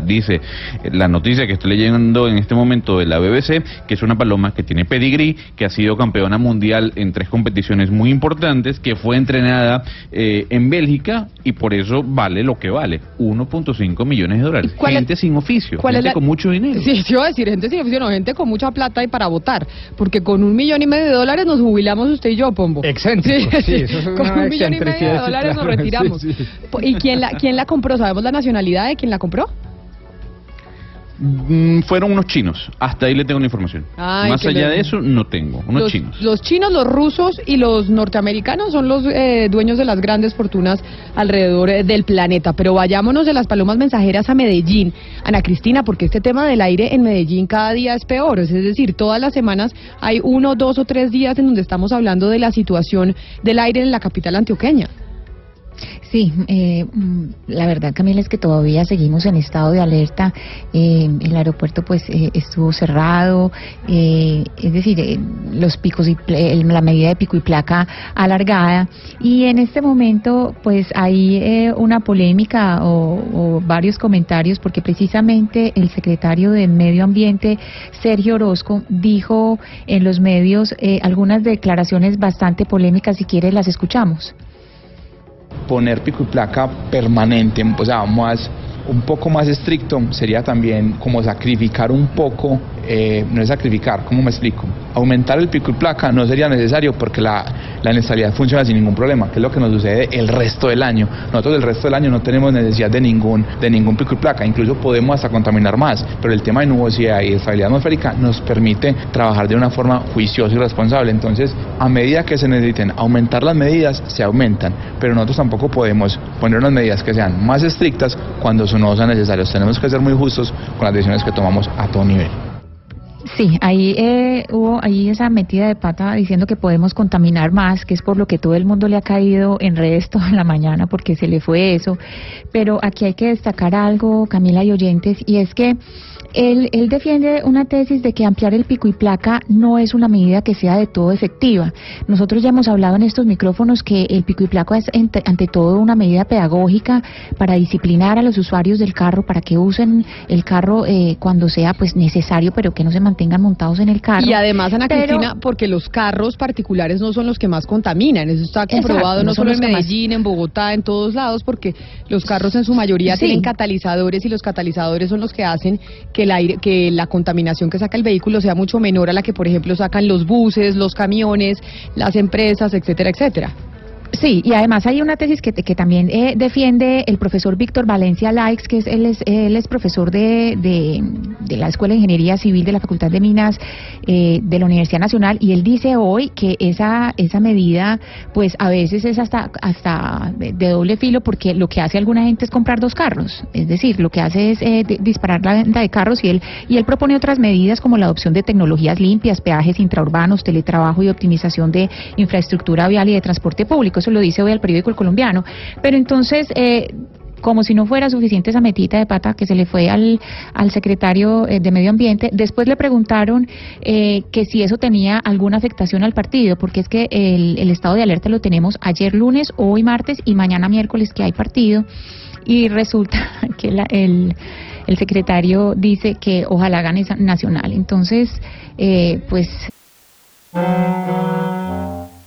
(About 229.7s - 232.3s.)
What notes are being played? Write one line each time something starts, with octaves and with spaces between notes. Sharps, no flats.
F3 F#3
E3 F#3
F2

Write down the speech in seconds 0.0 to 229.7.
Dice la noticia que estoy leyendo en este momento de la BBC, que es una paloma que tiene pedigrí, que ha sido campeona mundial en tres competiciones muy importantes, que fue entrenada eh, en Bélgica y por eso vale lo que vale. 1.5 millones de dólares. Gente sin oficio, gente con mucho dinero. Sí, sí, iba a decir gente sin oficio, no, gente con mucha plata y para votar. Porque con un millón y medio de dólares nos jubilamos usted y yo, Pombo. Excéntrico, sí, eso es con un millón y medio dólares nos retiramos. ¿Y quién la, quién la compró? ¿Sabemos la nacionalidad de quién la compró? Mm, fueron unos chinos. Hasta ahí le tengo la información. Más allá de eso, no tengo. Unos los, chinos. Los chinos, los rusos y los norteamericanos son los eh, dueños de las grandes fortunas alrededor eh, del planeta. Pero vayámonos de las palomas mensajeras a Medellín. Ana Cristina, porque este tema del aire en Medellín cada día es peor. Es decir, todas las semanas hay uno, dos o tres días en donde estamos hablando de la situación del aire en la capital antioqueña. Sí, eh, mm, la verdad, Camila, es que todavía seguimos en estado de alerta. Eh, el aeropuerto, pues, eh, estuvo cerrado. es decir, los picos y la medida de pico y placa alargada. Y en este momento, pues, hay una polémica o, o, varios comentarios, porque precisamente el secretario de Medio Ambiente, Sergio Orozco, dijo en los medios algunas declaraciones bastante polémicas. Si quiere, las escuchamos poner pico y placa permanente, o sea, más un poco más estricto sería también como sacrificar un poco, eh, no es sacrificar, ¿cómo me explico? Aumentar el pico y placa no sería necesario porque la, la inestabilidad funciona sin ningún problema, que es lo que nos sucede el resto del año. Nosotros el resto del año no tenemos necesidad de ningún, de ningún pico y placa, incluso podemos hasta contaminar más, pero el tema de nubosidad y estabilidad atmosférica nos permite trabajar de una forma juiciosa y responsable. Entonces, a medida que se necesiten aumentar las medidas, se aumentan, pero nosotros tampoco podemos poner unas medidas que sean más estrictas cuando no sean necesarios. Tenemos que ser muy justos con las decisiones que tomamos a todo nivel. Sí, ahí eh, hubo ahí esa metida de pata diciendo que podemos contaminar más, que es por lo que todo el mundo le ha caído en redes toda la mañana porque se le fue eso. Pero aquí hay que destacar algo, Camila y oyentes, y es que él, él defiende una tesis de que ampliar el pico y placa no es una medida que sea de todo efectiva. Nosotros ya hemos hablado en estos micrófonos que el pico y placa es ante, todo una medida pedagógica para disciplinar a los usuarios del carro para que usen el carro eh, cuando sea pues necesario, pero que no se mantengan montados en el carro. Y además, Ana Cristina, porque los carros particulares no son los que más contaminan. Eso está comprobado no, solo en Medellín, en Bogotá, en todos lados, porque los carros en su mayoría tienen catalizadores y los catalizadores son los que hacen que el aire, que la contaminación que saca el vehículo sea mucho menor a la que, por ejemplo, sacan los buses, los camiones, las empresas, etcétera, etcétera. Sí, y además hay una tesis que, que también eh, defiende el profesor Víctor Valencia Likes, que es él, es él es profesor de, de, la Escuela de Ingeniería Civil de la Facultad de Minas eh, de la Universidad Nacional, y él dice hoy que esa, esa medida, pues a veces es hasta, hasta de, doble filo, porque lo que hace alguna gente es comprar dos carros, es decir, lo que hace es eh, disparar la venta de carros, y él, y él propone otras medidas como la adopción de tecnologías limpias, peajes intraurbanos, teletrabajo y optimización de infraestructura vial y de transporte público. Eso lo dice hoy el periódico El Colombiano. Pero entonces, eh, como si no fuera suficiente esa metita de pata que se le fue al, al secretario eh, de Medio Ambiente, después le preguntaron eh, que si eso tenía alguna afectación al partido, porque es que el, el estado de alerta lo tenemos ayer lunes, hoy martes y mañana miércoles que hay partido. Y resulta que la- el, el secretario dice que ojalá gane Nacional. Entonces, eh, pues